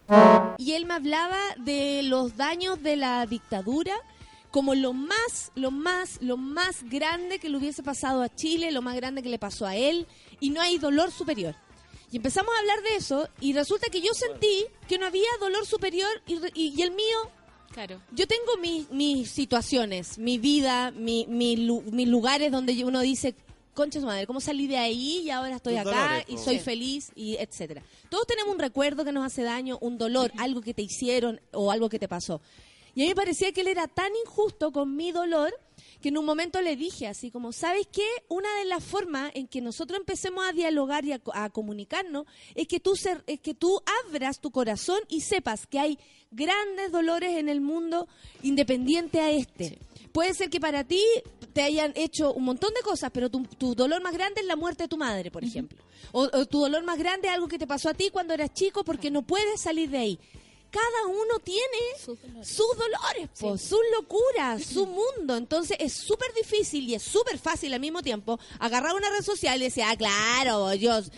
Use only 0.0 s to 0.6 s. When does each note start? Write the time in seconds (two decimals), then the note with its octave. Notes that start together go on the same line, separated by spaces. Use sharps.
0.11 G#3
0.15 A3
0.19 F#3